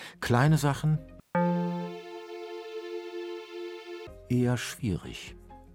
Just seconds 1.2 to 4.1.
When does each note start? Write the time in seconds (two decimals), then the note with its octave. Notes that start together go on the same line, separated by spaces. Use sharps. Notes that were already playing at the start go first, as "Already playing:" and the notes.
1.34 F3 F4 A4
1.70 F4 A4